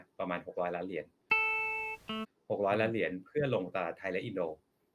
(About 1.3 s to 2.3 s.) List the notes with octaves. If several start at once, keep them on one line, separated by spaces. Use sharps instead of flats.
A4
A3